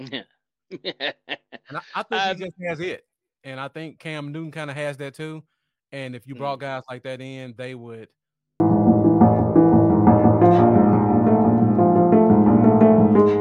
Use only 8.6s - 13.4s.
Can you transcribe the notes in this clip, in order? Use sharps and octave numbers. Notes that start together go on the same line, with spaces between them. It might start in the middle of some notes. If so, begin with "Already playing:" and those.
Already playing: A1 G#2 E3
G#2
A1
E3
A1
A1
E3
A1
G#2
A1
A1
F3
A#1
G#2
G#2
A#1
A3
A#1
G#2
F3
F3
A3
G#2
A#1
A3
A3
G#2
G#3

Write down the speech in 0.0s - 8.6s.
yeah. And I, I think Um, he just has it. And I think Cam Newton kind of has that too. And if you Mm. brought guys like that in, they would